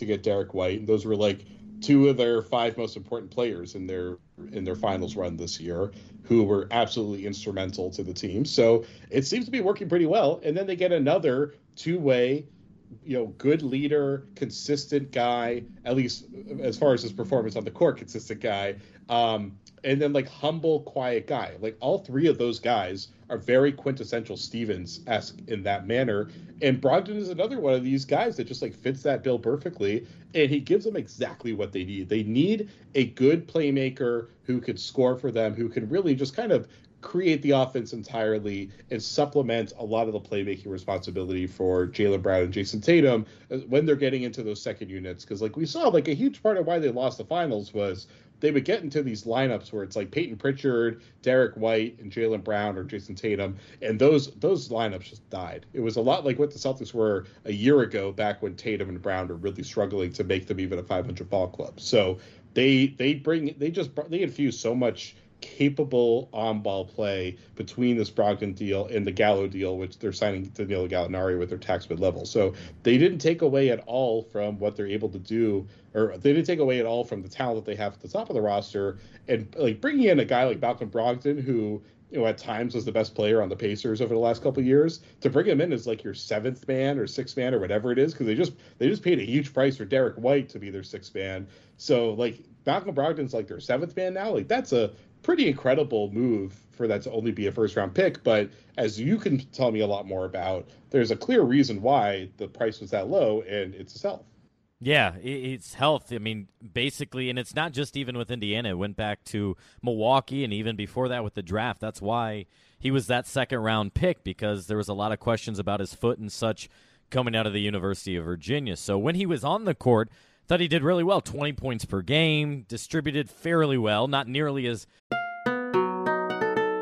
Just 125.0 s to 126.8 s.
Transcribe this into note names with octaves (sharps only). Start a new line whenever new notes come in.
F5
B3
F#3
D#4
F#5
A4
A4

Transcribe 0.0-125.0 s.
to get Derrick White. And those were like two of their five most important players in their in their finals run this year who were absolutely instrumental to the team. So it seems to be working pretty well. And then they get another two-way, you know, good leader, consistent guy, at least as far as his performance on the court, consistent guy. Um, and then like humble, quiet guy. Like all three of those guys are very quintessential Stevens esque in that manner. And Brogdon is another one of these guys that just like fits that bill perfectly. And he gives them exactly what they need. They need a good playmaker who could score for them, who can really just kind of create the offense entirely and supplement a lot of the playmaking responsibility for Jaylen Brown and Jayson Tatum uh, when they're getting into those second units. Because like we saw, like a huge part of why they lost the finals was they would get into these lineups where it's like Payton Pritchard, Derrick White, and Jaylen Brown or Jayson Tatum, and those those lineups just died. It was a lot like what the Celtics were a year ago, back when Tatum and Brown were really struggling to make them even a 500 ball club. So they they bring they just they infuse so much capable on ball play between the Brogdon deal and the Gallo deal, which they're signing Danilo Gallinari with their tax bid level. So they didn't take away at all from what they're able to do, or they didn't take away at all from the talent that they have at the top of the roster. And like bringing in a guy like Malcolm Brogdon, who you know, at times was the best player on the Pacers over the last couple years. To bring him in as like your seventh man or sixth man or whatever it is, because they just they just paid a huge price for Derrick White to be their sixth man. So like Malcolm Brogdon's like their seventh man now. Like that's a pretty incredible move for that to only be a first round pick. But as you can tell me a lot more about, there's a clear reason why the price was that low, and it's health. Yeah, it's health. I mean, basically, and it's not just even with Indiana. It went back to Milwaukee, and even before that with the draft. That's why he was that second round pick because there was a lot of questions about his foot and such coming out of the University of Virginia. So when he was on the court, thought he did really well 20 points per game distributed fairly well not nearly as